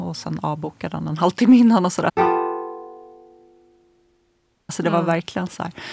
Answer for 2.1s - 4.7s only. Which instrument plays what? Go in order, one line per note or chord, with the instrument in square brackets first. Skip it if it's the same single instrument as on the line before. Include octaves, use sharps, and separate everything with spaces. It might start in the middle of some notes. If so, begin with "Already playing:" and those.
[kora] B3 F4 G4 A4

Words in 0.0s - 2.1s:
och sen avbokade den en halvtimme innan och sådär.